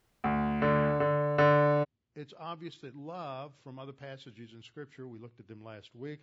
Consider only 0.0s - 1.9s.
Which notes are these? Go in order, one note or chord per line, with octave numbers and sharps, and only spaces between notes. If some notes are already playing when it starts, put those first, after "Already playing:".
D2
D3
D3
D3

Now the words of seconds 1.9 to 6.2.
it's obvious that love from other passages in Scripture, we looked at them last week.